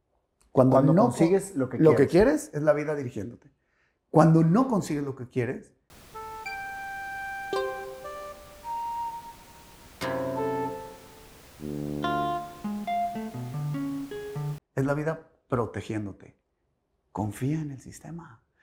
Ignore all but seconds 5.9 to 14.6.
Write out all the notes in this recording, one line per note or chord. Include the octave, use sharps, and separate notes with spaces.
A4
G5 D7
G4 C5
D5
A#5
F#2 C3 E4
A4
D2
F4
G#3
F5
A3
B2
D3
C#4
G#4
D3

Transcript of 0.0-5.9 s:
Cuando, Cuando no consigues lo que lo quieres. que quieres, es la vida dirigiéndote. Cuando no consigues lo que quieres,